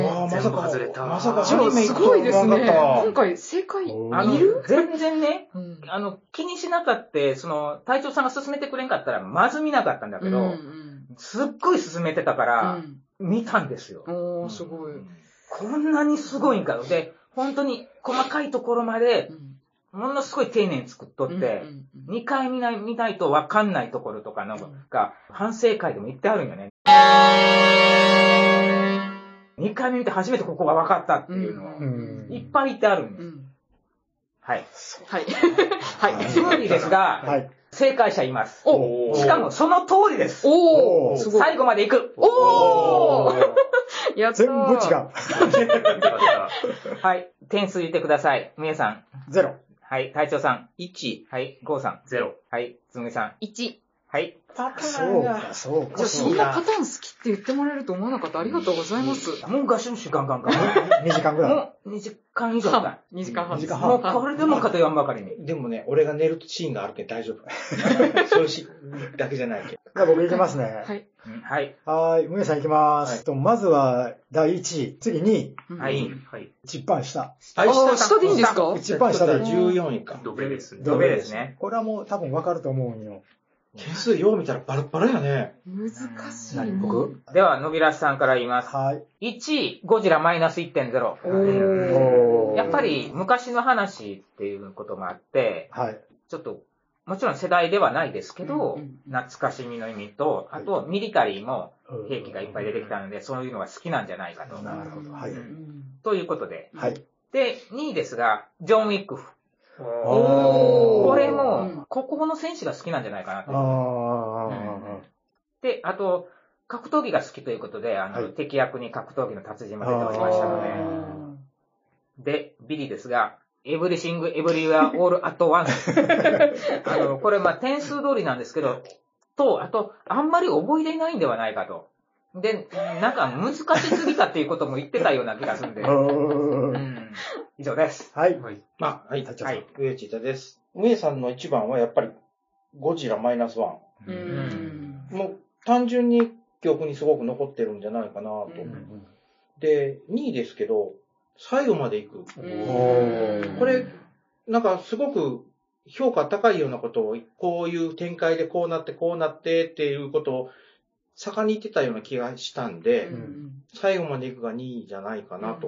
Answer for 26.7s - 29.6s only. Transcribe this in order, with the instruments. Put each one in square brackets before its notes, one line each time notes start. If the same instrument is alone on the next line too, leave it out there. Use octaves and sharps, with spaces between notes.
[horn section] F3 A#3 C#5 [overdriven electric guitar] G3 [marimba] G#5